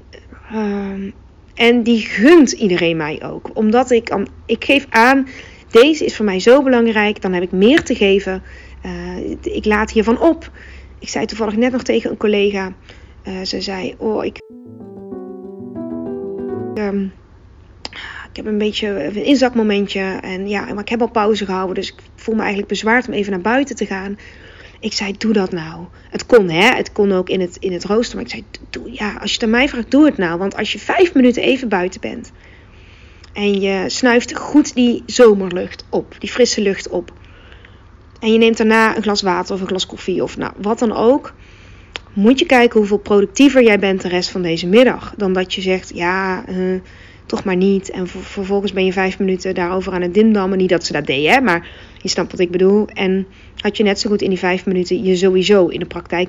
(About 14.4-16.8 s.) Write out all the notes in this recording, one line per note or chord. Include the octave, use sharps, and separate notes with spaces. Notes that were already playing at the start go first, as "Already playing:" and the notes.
Already playing: A4
B3
A2
G3 G4
G3 G4
C4 F#4
G3
G3
B2
B2 E4
E2 E4
E3 G4
G3
B3 G4
F#4
A2
F#4